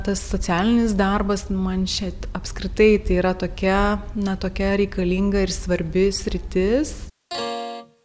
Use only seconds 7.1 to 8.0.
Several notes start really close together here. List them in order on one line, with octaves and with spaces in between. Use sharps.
F4 C#4 A#3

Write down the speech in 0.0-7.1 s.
tas socialinis darbas man šiat apskritai tai yra tokia, na, tokia reikalinga ir svarbi sritis,